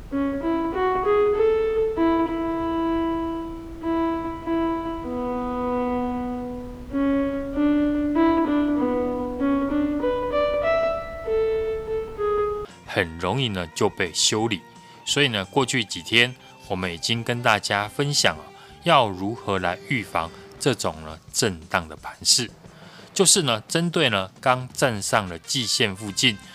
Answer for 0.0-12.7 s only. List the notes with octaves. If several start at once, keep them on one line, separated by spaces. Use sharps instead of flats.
C#4
E4
F#4
G#4
A4
E4
E4
E4
E4
B3
C#4
D4
E4
D4
B3
C#4
D4
B4
D5
E5
A4
A4
G#4